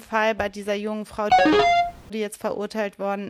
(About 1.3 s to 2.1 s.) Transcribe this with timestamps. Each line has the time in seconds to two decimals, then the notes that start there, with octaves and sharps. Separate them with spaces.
1.32 F#5
1.39 C#5
1.45 D#4
1.52 G#4
1.59 F5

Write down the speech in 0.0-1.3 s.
Fall bei dieser jungen Frau,